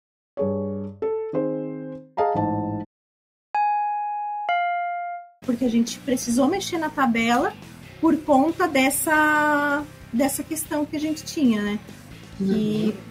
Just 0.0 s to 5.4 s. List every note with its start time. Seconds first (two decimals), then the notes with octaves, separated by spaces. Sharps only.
0.37 G2 G#4 C#5
1.02 A4
1.33 D#3 C4 G#4 C5
2.17 G#4 D#5 F5 A5 A#5
2.34 A1 G#2 A5
3.55 G#5
4.49 F5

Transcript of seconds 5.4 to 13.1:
porque a gente precisou mexer na tabela por conta dessa, dessa questão que a gente tinha, né? E